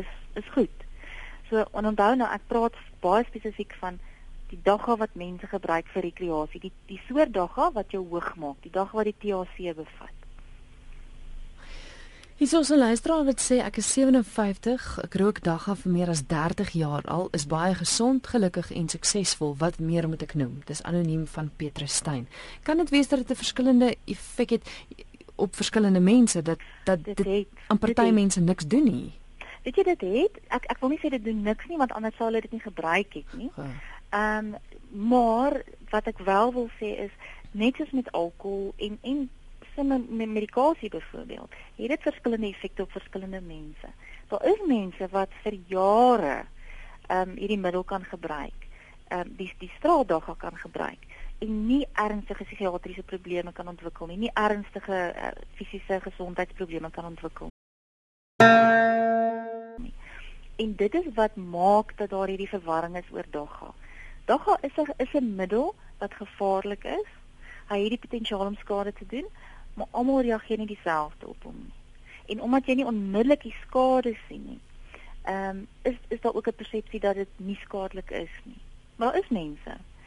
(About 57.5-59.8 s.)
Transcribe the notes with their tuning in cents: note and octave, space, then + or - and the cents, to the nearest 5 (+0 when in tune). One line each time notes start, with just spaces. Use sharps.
A#3 -45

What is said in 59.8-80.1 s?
nie. En dit is wat maak dat daar hierdie verwarring is oor dagga. Dagga is 'n is 'n middel wat gevaarlik is. Hy het die potensiaal om skade te doen, maar almal reageer nie dieselfde op hom nie en omdat jy nie onmiddellik die skade sien nie. Ehm um, is is daar ook 'n persepsie dat dit nie skadelik is nie. Maar daar is mense